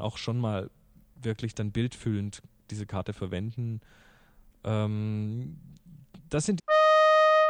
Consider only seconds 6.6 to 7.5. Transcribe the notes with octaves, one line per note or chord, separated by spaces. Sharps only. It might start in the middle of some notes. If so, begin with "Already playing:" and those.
D#5